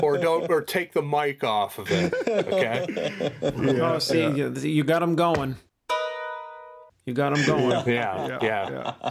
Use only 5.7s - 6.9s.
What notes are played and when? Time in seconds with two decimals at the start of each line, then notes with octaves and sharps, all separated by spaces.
5.89 A#4 B4 D#5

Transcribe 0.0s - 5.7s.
or don't, or take the mic off of it. Okay? oh, see, you, you got them going.